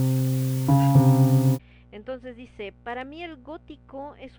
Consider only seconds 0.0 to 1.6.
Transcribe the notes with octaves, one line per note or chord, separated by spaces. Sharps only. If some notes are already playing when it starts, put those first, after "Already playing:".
Already playing: C3
C#3
C3